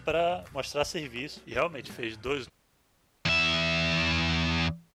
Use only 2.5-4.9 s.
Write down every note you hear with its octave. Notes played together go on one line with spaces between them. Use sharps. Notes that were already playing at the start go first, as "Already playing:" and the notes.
E2 E5